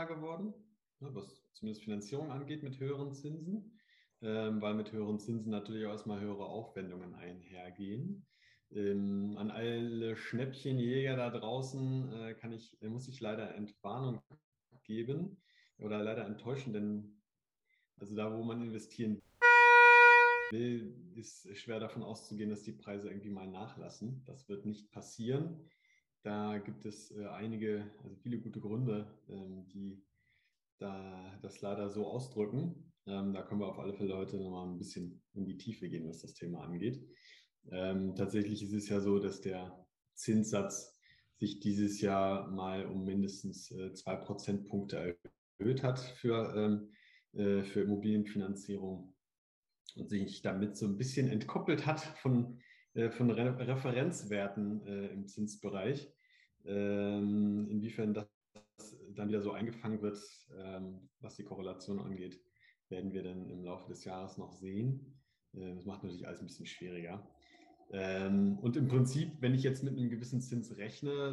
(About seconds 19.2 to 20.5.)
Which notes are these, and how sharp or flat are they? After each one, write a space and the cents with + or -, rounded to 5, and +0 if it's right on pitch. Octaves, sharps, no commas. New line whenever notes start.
B4 -45